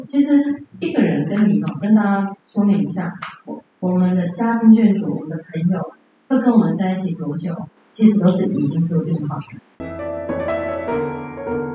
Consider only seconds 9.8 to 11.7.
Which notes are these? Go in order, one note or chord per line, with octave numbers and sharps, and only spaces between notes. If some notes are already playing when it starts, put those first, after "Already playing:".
Already playing: F2 E3 E5
D5
F2 E3 C#5
D5
E5
C#5
E2 D3 A#4
C#5
E2 D3 A#4